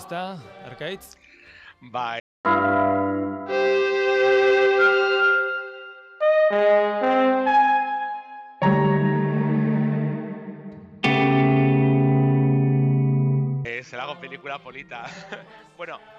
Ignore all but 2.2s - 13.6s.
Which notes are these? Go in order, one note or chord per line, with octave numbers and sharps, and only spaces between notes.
G2 E4 F5
G4 C5
F6
D#5
G#3
C4
G#5
D3 D#3 F#3 G3 A3 C#5 A#5
C#3 A3 B3 G4